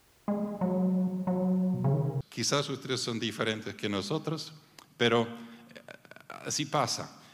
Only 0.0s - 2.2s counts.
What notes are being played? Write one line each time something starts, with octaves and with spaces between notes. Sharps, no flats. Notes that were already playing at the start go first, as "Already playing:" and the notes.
G#3
F#3
F#3
B2
C#3
D#3